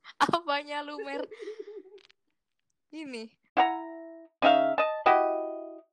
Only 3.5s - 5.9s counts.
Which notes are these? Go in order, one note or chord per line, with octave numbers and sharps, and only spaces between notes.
E4 F#5 A#5
C#3 D#4 E5 F5
D#5 A5
E4 F#4 G4 D#5